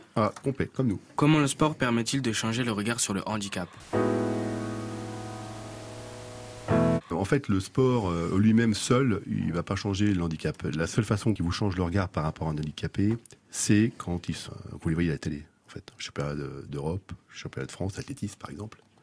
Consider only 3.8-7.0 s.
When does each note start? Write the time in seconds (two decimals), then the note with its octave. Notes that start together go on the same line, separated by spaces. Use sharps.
3.93 A2 G#3 B3 D#4 F#4
6.68 E2 B2 A3 E4